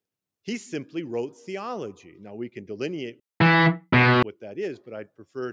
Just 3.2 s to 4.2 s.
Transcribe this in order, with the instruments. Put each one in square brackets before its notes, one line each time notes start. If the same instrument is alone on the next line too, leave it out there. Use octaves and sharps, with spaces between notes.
[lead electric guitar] E3
B2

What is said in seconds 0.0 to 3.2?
He simply wrote theology. Now, we can delineate